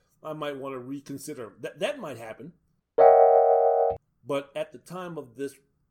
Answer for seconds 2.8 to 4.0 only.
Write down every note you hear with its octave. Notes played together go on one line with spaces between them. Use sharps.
A#4 C#5 D#5 E5 F#5 G5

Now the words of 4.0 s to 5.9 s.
But at the time of this